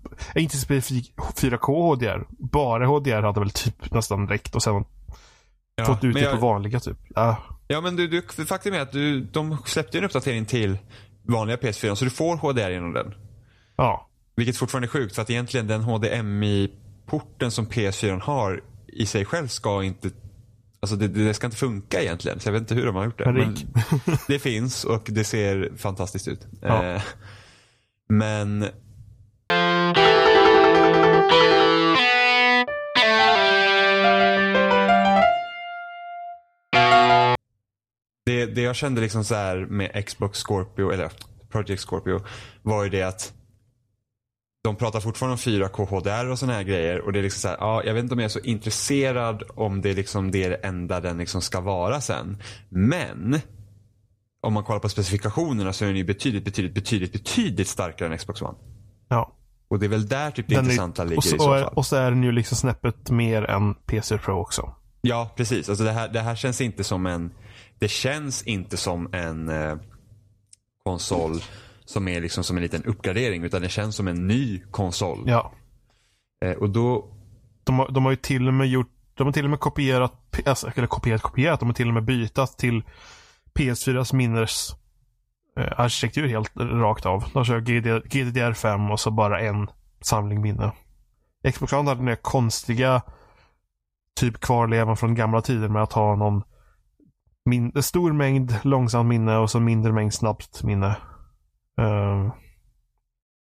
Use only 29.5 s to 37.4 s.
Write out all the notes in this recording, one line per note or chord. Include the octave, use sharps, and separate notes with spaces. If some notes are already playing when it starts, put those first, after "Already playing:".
Already playing: F3 A4
E3 G4
A4
G4
A4
G4
A4
G4
A4
G4
A4
G4
A4
G4
E3 B4
A4
G4
A4
C4
B3
D5
B3
A3
G5
F5
G3 E5
F5
F5
D5
C5
B4
F5
G5
E5
F5
B2 F5
F5
F5